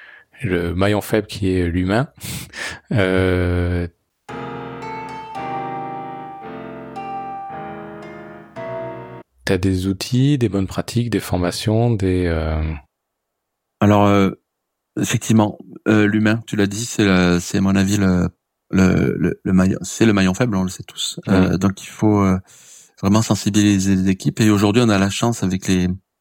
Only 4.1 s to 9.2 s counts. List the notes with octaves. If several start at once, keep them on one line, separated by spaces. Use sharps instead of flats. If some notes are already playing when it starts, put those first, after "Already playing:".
E1 D2 C3 F3 A#3 G#4
A4
A4
E2 C3 D#3 F#3 G4
C2 C3 F3 A3
G4
E1 D#2 C#3 E3 G#3
F4
C2 B2 F#3 A#3 E4